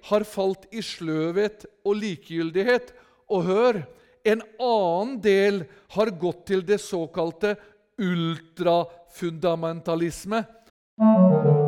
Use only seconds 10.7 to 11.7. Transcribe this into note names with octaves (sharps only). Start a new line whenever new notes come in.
A3
F#3
D#3
D3